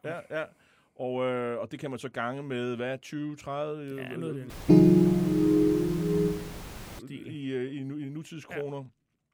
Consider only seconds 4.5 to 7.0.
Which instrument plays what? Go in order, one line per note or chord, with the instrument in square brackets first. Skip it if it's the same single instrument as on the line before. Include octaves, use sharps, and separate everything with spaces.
[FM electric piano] C#3 E3 F#3 D#4 F4 G#4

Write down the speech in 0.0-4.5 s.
Ja, ja. Og, øh, og det kan man så gange med, hvad, 20, 30 ja, noget øh,